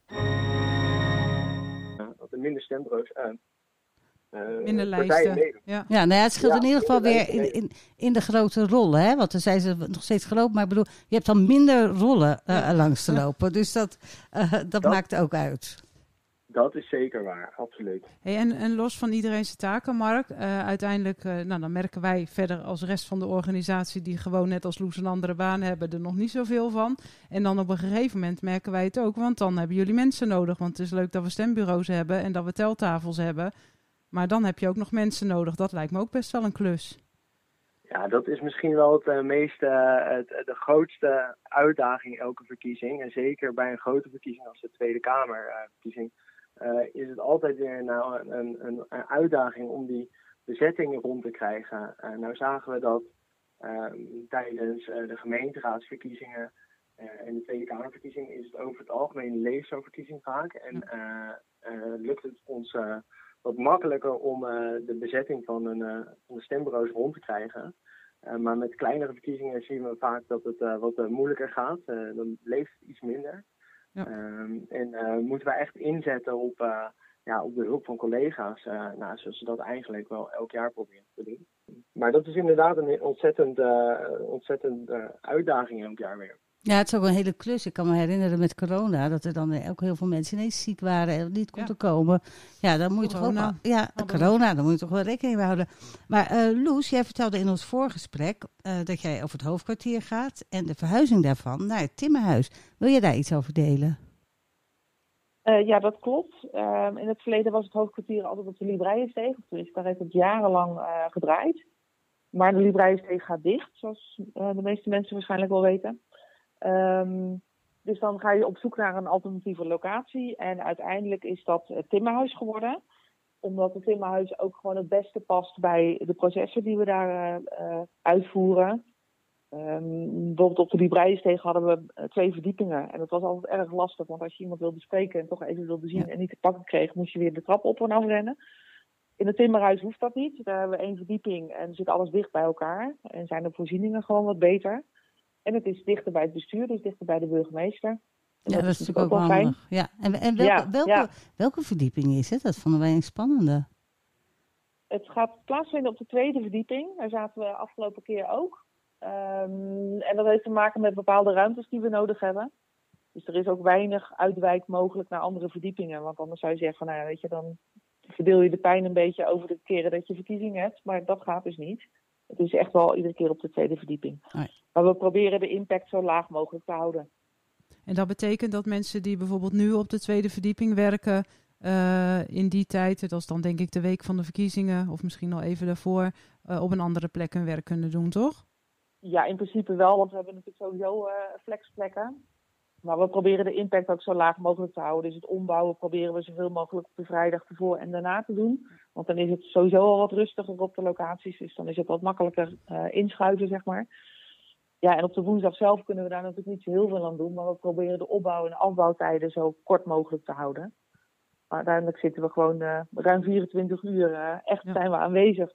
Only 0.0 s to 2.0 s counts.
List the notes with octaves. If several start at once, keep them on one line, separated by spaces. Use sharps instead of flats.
G#1 C#3 F3 G#3 A#6